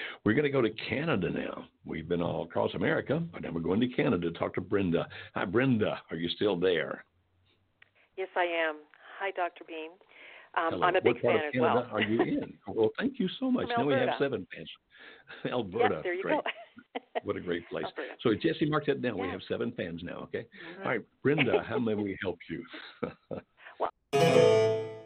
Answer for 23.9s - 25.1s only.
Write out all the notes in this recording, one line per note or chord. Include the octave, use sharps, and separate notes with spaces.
C#3
E3
C3
A2